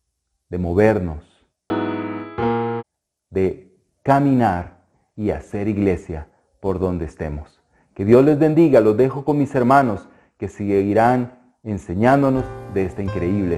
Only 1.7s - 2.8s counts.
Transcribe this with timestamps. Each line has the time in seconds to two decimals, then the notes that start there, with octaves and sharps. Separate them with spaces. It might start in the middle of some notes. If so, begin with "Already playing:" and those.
Already playing: G#2 F#3 B3 E4 G#4
2.38 A#2 A#3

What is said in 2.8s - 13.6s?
de caminar y hacer iglesia por donde estemos. Que Dios les bendiga, los dejo con mis hermanos que seguirán enseñándonos de esta increíble